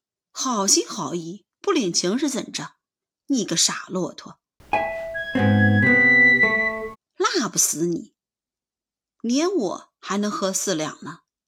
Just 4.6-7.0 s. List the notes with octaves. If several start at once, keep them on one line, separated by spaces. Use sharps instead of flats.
E5 G#5
G#6
G#2 B3 C4
C3 B3 B6
A3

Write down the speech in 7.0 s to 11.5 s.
辣不死你！连我还能喝四两呢，